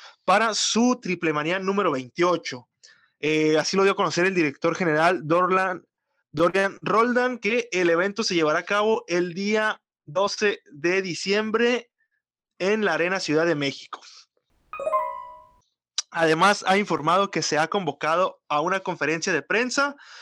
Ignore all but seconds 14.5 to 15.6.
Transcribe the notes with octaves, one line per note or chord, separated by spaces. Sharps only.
D#6
C#5
D#5
C6
B5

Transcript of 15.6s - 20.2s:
Además, ha informado que se ha convocado a una conferencia de prensa